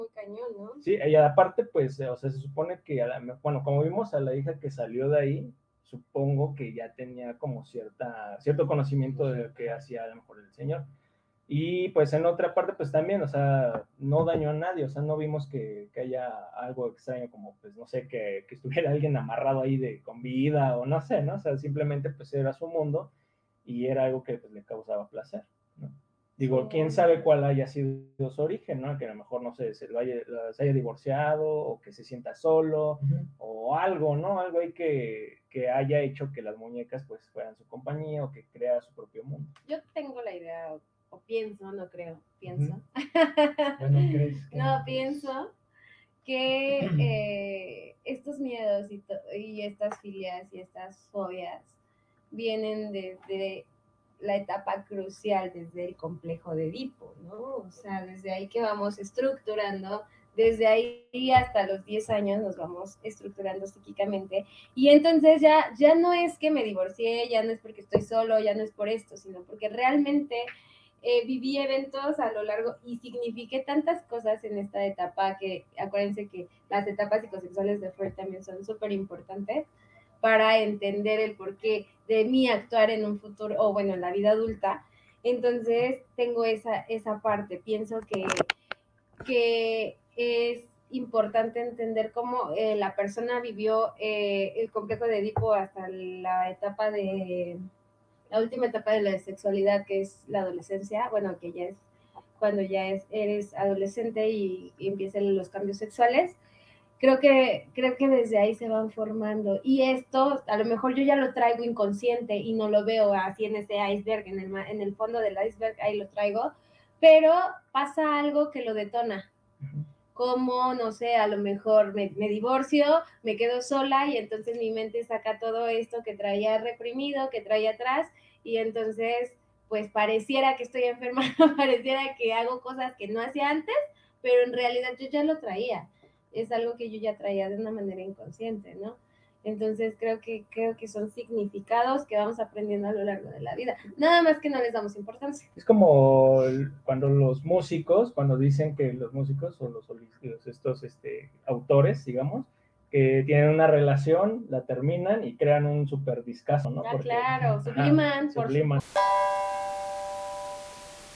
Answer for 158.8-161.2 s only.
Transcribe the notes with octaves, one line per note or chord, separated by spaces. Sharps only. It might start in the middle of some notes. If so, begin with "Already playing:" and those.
D5 G5 B5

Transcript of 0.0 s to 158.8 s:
muy cañón, ¿no? Sí, y aparte, pues, o sea, se supone que, bueno, como vimos a la hija que salió de ahí, supongo que ya tenía como cierta, cierto conocimiento de lo que hacía a lo mejor el señor. Y pues en otra parte, pues también, o sea, no dañó a nadie, o sea, no vimos que, que haya algo extraño como, pues, no sé, que, que, estuviera alguien amarrado ahí de con vida o no sé, ¿no? O sea, simplemente pues era su mundo y era algo que pues, le causaba placer, ¿no? Digo, quién sabe cuál haya sido su origen, ¿no? Que a lo mejor, no sé, se, lo haya, se haya divorciado o que se sienta solo uh -huh. o algo, ¿no? Algo ahí que, que, haya hecho que las muñecas pues fueran su compañía o que crea su propio mundo. Yo tengo la idea, o pienso, no creo, pienso. -huh. bueno, ¿crees que... no, pienso que eh, estos miedos y, y estas filias y estas fobias vienen desde la etapa crucial desde el complejo de Edipo, ¿no? O sea, desde ahí que vamos estructurando, desde ahí hasta los 10 años nos vamos estructurando psíquicamente, y entonces ya, ya no es que me divorcié, ya no es porque estoy solo, ya no es por esto, sino porque realmente eh, viví eventos a lo largo y signifiqué tantas cosas en esta etapa que acuérdense que las etapas psicosexuales de Freud también son súper importantes, para entender el porqué de mí actuar en un futuro, o bueno, en la vida adulta. Entonces, tengo esa, esa parte. Pienso que, que es importante entender cómo eh, la persona vivió eh, el complejo de Edipo hasta la etapa de, la última etapa de la sexualidad, que es la adolescencia, bueno, que ya es cuando ya es, eres adolescente y, empiezan los cambios sexuales creo que, creo que desde ahí se van formando. Y esto, a lo mejor yo ya lo traigo inconsciente y no lo veo así en ese iceberg, en el, en el fondo del iceberg, ahí lo traigo, pero pasa algo que lo detona. Como, no sé, a lo mejor me, me, divorcio, me quedo sola y entonces mi mente saca todo esto que traía reprimido, que traía atrás, y entonces, pues pareciera que estoy enferma, pareciera que hago cosas que no hacía antes, pero en realidad yo ya lo traía es algo que yo ya traía de una manera inconsciente, ¿no? Entonces creo que, creo que son significados que vamos aprendiendo a lo largo de la vida. Nada más que no les damos importancia. Es como cuando los músicos, cuando dicen que los músicos o los, estos este, autores, digamos, que tienen una relación, la terminan y crean un super discazo, ¿no? Ah, Porque, claro, subliman, ajá, por subliman,